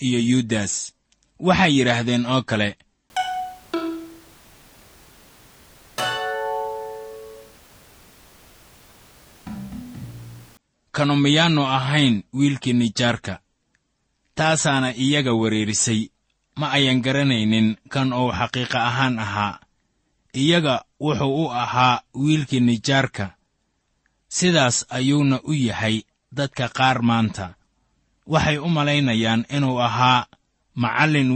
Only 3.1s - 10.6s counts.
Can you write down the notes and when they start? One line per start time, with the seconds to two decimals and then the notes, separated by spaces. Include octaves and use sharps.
3.16 F#5
3.74 E4
5.98 A4 C#5 F#5
9.47 C2
9.72 B3
9.95 A#1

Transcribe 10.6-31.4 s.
kanu miyaannu ahayn wiilkii nijaarka. Taasaana iyaga wereerisay ma ayan garanaynin kan uu xaqiiqa ahaan ahaa. Iyaga wuxuu u ahaa wiilkii nijaarka. Sidaas ayuuna u yahay dadka qaar maanta. Waxay u malaynayaan inuu ahaa macallin